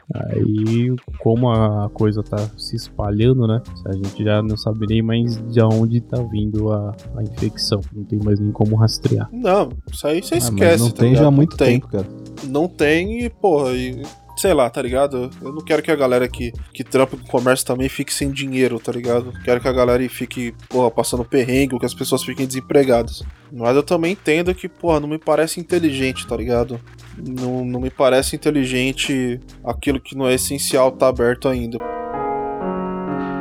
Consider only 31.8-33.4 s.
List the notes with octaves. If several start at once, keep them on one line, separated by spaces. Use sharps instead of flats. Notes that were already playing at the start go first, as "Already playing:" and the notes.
Already playing: A#3 D#4 A#4 B4
C#3 G#4
F#3
C#3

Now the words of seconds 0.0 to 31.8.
Aí, como a coisa tá se espalhando, né? A gente já não sabe nem mais de onde tá vindo a, a infecção. Não tem mais nem como rastrear. Não, isso aí você ah, esquece. não tá tem já há muito tempo, cara. Não tem e, porra, e sei lá, tá ligado? Eu não quero que a galera que, que trampa com comércio também fique sem dinheiro, tá ligado? Quero que a galera fique, porra, passando perrengue, que as pessoas fiquem desempregadas. Mas eu também entendo que, porra, não me parece inteligente, tá ligado? Não, não me parece inteligente aquilo que não é essencial tá aberto ainda.